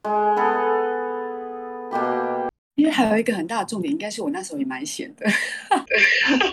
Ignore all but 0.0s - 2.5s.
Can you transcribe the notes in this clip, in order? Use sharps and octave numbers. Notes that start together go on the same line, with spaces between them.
G#3
B3 G#4 A4 B4
B2 A#3 G4 B5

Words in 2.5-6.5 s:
因为还有一个很大的重点，应该是我那时候也蛮闲的。